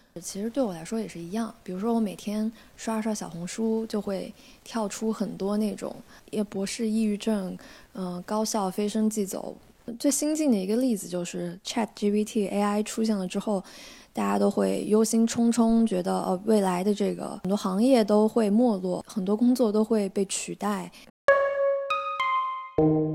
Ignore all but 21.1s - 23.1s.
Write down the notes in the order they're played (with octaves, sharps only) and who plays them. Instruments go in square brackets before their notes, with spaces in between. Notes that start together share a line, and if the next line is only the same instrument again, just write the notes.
[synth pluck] C#5
D#6
C6
D#3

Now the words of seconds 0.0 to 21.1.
其实对我来说也是一样，比如说我每天刷刷小红书，就会跳出很多那种叶博士抑郁症，嗯，高校飞升即走。最新进的一个例子就是 Chat GPT AI 出现了之后，大家都会忧心忡忡，觉得呃未来的这个很多行业都会没落，很多工作都会被取代。